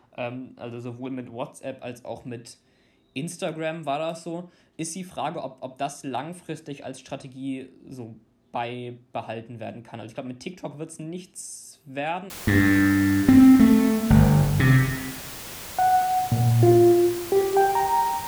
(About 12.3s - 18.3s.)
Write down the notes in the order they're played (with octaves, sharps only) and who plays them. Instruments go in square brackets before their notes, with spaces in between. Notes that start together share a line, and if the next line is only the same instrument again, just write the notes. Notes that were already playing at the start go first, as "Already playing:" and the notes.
[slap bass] G2
C4
A3
G1
C3
[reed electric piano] F#5
A#2
F4
G4
G5
A#5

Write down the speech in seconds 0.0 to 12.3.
Ähm, also sowohl mit WhatsApp als auch mit Instagram war das so. Ist die Frage, ob, ob das langfristig als Strategie so beibehalten werden kann. Also ich glaube, mit TikTok wird es nichts werden.